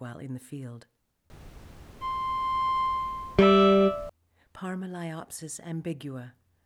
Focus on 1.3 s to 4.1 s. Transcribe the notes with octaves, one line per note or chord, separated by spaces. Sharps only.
C6
G3 D5 E5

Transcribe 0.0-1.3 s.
while in the field.